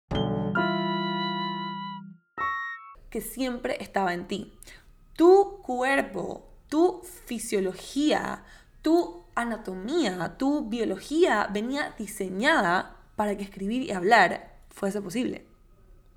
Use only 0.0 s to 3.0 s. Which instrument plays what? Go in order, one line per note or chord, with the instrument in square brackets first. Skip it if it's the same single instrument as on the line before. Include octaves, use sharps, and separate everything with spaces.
[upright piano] B1 D3 G7 [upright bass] E3 G3
[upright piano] E4 F4 F6 [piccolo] B5
[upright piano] C#6 E6 [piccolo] A#6